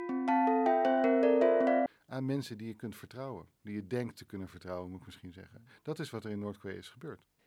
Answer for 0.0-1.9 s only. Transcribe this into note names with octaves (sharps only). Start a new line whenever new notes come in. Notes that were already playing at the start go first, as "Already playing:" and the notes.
Already playing: F4
C4
C4 F5 A5
A4
F4 E5 G5
C4 C5 E5
C4 A#4
A4 A#4 D5
F4 C5 E5
C4
D5 F5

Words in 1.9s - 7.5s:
aan mensen die je kunt vertrouwen. Die je denkt te kunnen vertrouwen, moet ik misschien zeggen. Dat is wat er in Noord-Korea is gebeurd.